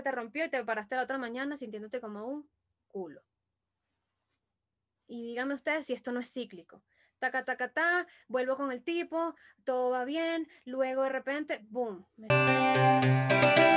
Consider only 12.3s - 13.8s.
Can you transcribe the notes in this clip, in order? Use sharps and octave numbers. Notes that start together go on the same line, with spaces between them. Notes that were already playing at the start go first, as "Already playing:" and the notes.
Already playing: C3 D4
C4
C3
C3
G3 E4
D4
G3 E4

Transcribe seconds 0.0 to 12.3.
te rompió y te paraste la otra mañana sintiéndote como un culo. Y díganme ustedes si esto no es cíclico. Taca, taca, ta, vuelvo con el tipo, todo va bien, luego de repente, boom, me